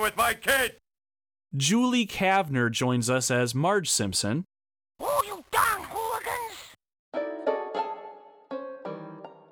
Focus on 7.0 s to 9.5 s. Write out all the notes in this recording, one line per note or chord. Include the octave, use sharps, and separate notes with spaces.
D#4 E4 F#4 A4 D5
F#4 G#4 A4 D5 D#5
G#4 A4 B4 G#5 A5
C#4 C5
D#3 E3 G3 B5
A#5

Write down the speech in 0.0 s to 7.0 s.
with my kid! Julie Kavner joins us as Marge Simpson. Oh, you darn hooligans!